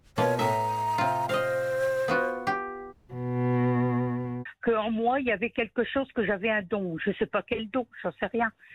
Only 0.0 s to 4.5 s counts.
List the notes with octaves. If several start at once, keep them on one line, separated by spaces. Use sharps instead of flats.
B2 A#3 F4 C#5
A2 E5 A#5
C3 F4
C5 D#5 F5
B3 F4 F#4
G4
B2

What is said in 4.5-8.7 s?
que en moi, il y avait quelque chose, que j'avais un don. Je ne sais pas quel don, j'en sais rien.